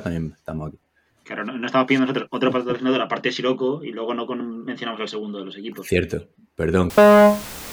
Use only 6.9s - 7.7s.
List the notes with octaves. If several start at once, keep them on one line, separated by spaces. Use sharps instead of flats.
G#3